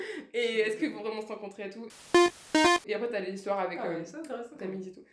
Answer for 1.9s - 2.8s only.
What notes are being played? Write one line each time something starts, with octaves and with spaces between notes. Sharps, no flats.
F4
D#4
F4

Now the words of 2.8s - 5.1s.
Et après, t'as l'histoire avec Ah euh, ouais. Camille et tout.